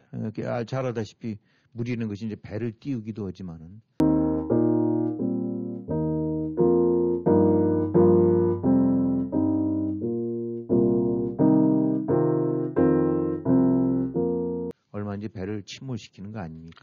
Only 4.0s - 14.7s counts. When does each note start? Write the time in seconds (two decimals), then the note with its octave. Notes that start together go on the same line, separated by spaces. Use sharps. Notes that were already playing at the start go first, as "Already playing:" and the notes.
Already playing: D#2 D#3 C4 D#4
4.50 A#2 A#3 D#4
5.19 A#2 G3 C4
5.87 D#2 D#3 A#3 D#4
6.57 F2 F3 A#3 F4
7.26 G2 F3 A#3 D#4
7.94 G2 F3 A#3 F4
8.63 F2 C3 G3 C4
9.32 G2 G3 C4 D#4
10.01 A#2 A#3 F4
10.69 C2 A#2 G3 A#3 F4
11.39 C3 D#3 G3 D#4
12.08 C3 D#3 C4 F4
12.76 F2 D#3 C4 F4
13.45 C2 C3 F3 C4
14.14 F2 F3 A#3 F4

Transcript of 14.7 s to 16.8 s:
얼마인지 배를 침몰시키는 거 아닙니까?